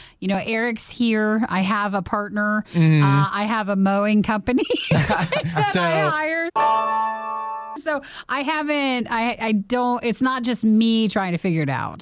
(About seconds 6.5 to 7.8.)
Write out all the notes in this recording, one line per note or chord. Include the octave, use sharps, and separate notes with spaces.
A3 D5 A5